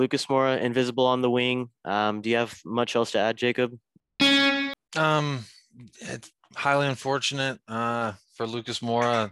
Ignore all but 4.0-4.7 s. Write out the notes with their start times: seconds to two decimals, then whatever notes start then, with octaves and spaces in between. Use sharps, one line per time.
4.21 C#4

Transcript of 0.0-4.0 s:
Lucas Moura, invisible on the wing. Um, do you have much else to add, Jacob?